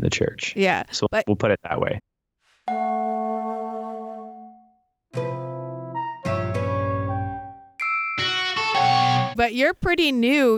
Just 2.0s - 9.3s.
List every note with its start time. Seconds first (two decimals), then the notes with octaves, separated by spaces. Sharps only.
2.68 A3 F#5
5.13 C3 F3 E4 B4
5.95 A#5
6.25 A#1 G2 F3 F4 G4 C#5 E5
6.54 G3 C#4 B4
7.09 G5
7.80 E6 C7 D7
8.19 F#4
8.57 A4 C#6
8.75 B1 C#5 F#5 G5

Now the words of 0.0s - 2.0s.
the church. yeah. So but we'll put it that way.